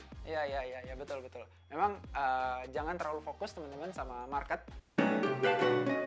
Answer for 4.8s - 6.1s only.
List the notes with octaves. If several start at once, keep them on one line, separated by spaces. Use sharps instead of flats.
F#3 G3 A3 B3 C#4 D#4
C3 G4
G4 B4 F5 F#5 A5
B1 G#2 D3 F#4 B4 F#5
C#4 D#5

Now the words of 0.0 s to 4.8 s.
Iya iya iya ya, betul betul. Memang eh, jangan terlalu fokus teman-teman sama market